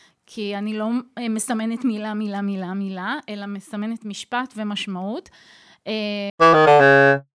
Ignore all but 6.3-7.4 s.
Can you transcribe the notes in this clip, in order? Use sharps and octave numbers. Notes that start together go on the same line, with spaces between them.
E3
D#3
D3
C#3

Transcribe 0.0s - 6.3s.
כי אני לא אה, מסמנת מילה, מילה, מילה, מילה, אלא מסמנת משפט ומשמעות.